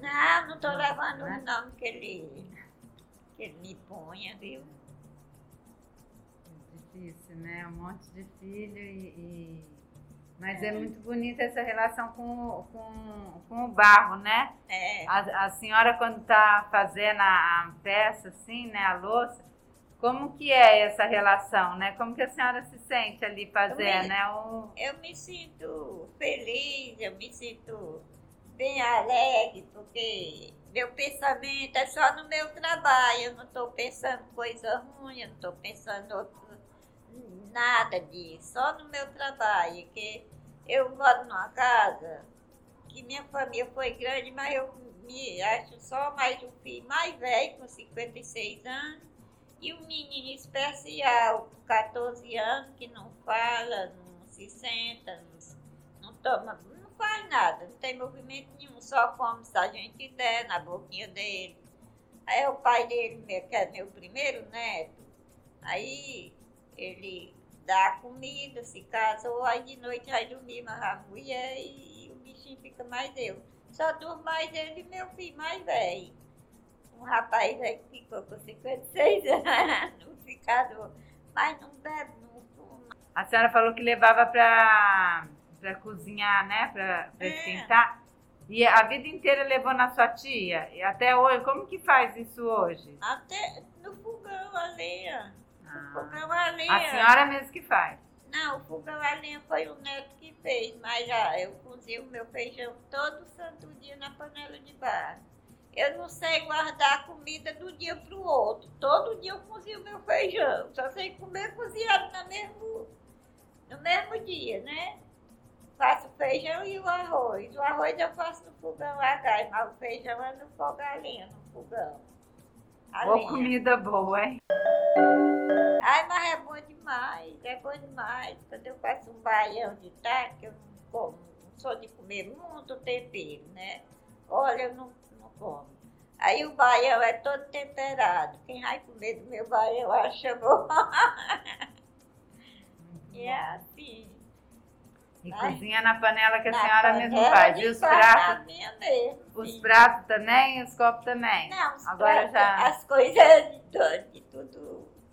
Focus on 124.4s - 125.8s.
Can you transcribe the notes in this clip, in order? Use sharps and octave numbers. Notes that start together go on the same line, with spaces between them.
D5
E5
D4 G4 C5 F#5
D5
E5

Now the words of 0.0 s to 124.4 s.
Não, não tô não, levando né? o nome que ele, que ele me ponha, viu? É difícil, né? Um monte de filho e. e... Mas é. é. muito bonita essa relação com, com, com o barro, né? É. A, a senhora, quando está fazendo a, a peça, assim, né? A louça, como que é essa relação, né? Como que a senhora se sente ali fazendo, eu me, né? O... Eu me sinto feliz, eu me sinto bem alegre, porque meu pensamento é só no meu trabalho, eu não estou pensando coisa ruim, eu não estou pensando outro, nada disso, só no meu trabalho, que eu moro numa casa que minha família foi grande, mas eu me acho só mais um filho mais velho, com 56 anos, e um menino especial, com 14 anos, que não fala, não se senta, não, não toma, não faz nada, não tem movimento nenhum, só come se a gente der na boquinha dele. Aí o pai dele, que é meu primeiro neto, aí ele dá comida, se casou, aí de noite vai dormir mais a mulher e, e o bichinho fica mais eu. Só durmo mais ele e meu filho mais velho. Um rapaz aí que ficou com 56 anos, no ficador, mas não bebe, não fuma. A senhora falou que levava para para cozinhar, né? Para é. esquentar. E a vida inteira levou na sua tia? E até hoje, como que faz isso hoje? Até no fogão a lenha. Ah, o fogão a lenha. A senhora mesmo que faz? Não, o fogão a lenha foi o neto que fez, mas já eu cozinho meu feijão todo santo dia na panela de barro. Eu não sei guardar comida do dia para o outro. Todo dia eu cozinho meu feijão. Só sei comer cozinhado no mesmo, no mesmo dia, né? faço feijão e o arroz. O arroz eu faço no fogão a gás, mas o feijão é no fogo a lenha, no fogão. A boa comida boa, hein?